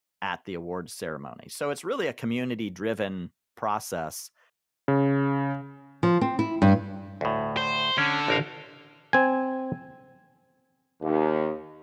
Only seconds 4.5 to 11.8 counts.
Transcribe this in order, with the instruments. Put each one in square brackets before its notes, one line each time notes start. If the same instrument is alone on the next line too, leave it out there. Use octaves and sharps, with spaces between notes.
[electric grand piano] C#3
[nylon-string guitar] F3
C4
E4
G2
[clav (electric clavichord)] D2 A2
[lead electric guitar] C5
[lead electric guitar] D3 [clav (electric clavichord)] C#4
[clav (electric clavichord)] A1 A#4 F5
C4 G#5
[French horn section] D#2